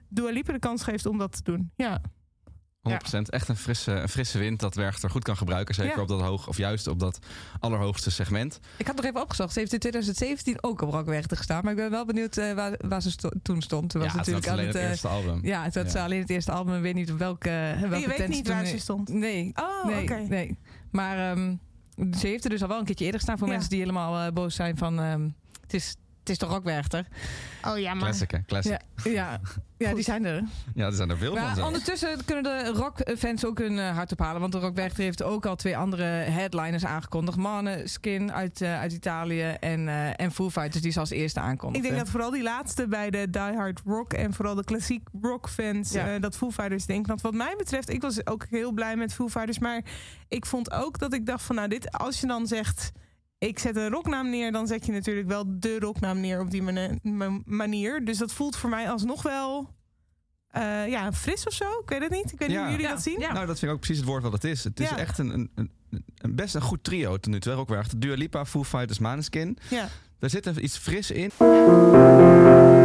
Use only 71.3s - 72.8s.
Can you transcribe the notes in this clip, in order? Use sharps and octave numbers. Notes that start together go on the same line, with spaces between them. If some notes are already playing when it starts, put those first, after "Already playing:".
A#3 E4
F3
C3
F3
C3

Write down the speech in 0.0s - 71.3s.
Dua Lipa de kans geeft om dat te doen. Ja, 100%. Echt een frisse, een frisse wind dat Werchter goed kan gebruiken. Zeker Ja. op dat hoog, of juist op dat allerhoogste segment. Ik had nog even opgezocht. Ze heeft in 2017 ook op Rockwerchter gestaan. Maar ik ben wel benieuwd eh, waar, waar ze sto- toen stond. Toen was ja, het is natuurlijk alleen aan het het, eh, eerste album. Ja, het was Ja. alleen het eerste album. Ik weet niet op welke, welke je weet niet waar ze stond? Nee. Oh, nee, oké. nee. Maar ehm, ze heeft er dus al wel een keertje eerder gestaan voor Ja. mensen die helemaal eh, boos zijn van... ehm, het, is, het is toch Rockwerchter? Oh ja, maar... Classic, hè? Classic. Ja, ja, ja die zijn er. Ja, er zijn er veel van. Zelfs. ondertussen kunnen de rockfans ook hun eh, hart ophalen. Want de Rockwerchter heeft ook al twee andere headliners aangekondigd. Maneskin uit, eh, uit Italië en, eh, en Foo Fighters die ze als eerste Ik aankondigden. denk dat vooral die laatste bij de Die Hard Rock en vooral de klassiek rock fans Ja. eh, dat Foo Fighters denken. Want wat mij betreft, ik was ook heel blij met Foo Fighters, maar ik vond ook dat ik dacht van nou dit, als je dan zegt ik zet een rocknaam neer, dan zet je natuurlijk wel de rocknaam neer op die manier. Dus dat voelt voor mij alsnog wel eh, ja fris of zo. Ik weet het niet. Ik weet niet Ja. hoe jullie Ja. dat zien. Ja. Nou, dat vind ik ook precies het woord wat het is. Het is Ja. echt een, een, een, een best een goed trio tot nu toe. Ook weer Dua Lipa, Foo Fighters, Maneskin. Ja. Daar zit even iets fris in.